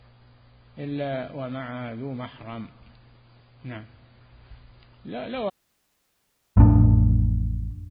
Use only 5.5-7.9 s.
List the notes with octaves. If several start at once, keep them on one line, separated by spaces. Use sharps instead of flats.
A1 F2 A2 D4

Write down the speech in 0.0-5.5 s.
إلا ومعها ذو محرم. نعم. لا لو